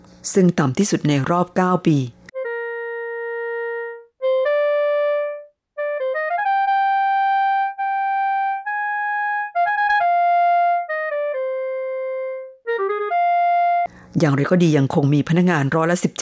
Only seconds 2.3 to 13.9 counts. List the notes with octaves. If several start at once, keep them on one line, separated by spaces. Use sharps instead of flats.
C5
A#4
C5
D5
D5
C5
D#5
F5
G#5
G5
G5
G5
G#5
F5
G#5
G#5
G#5
F5
D#5
D5
C5
A#4
G4
G#4
G#4
F5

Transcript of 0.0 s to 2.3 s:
ซึ่งต่ำที่สุดในรอบ 9 ปี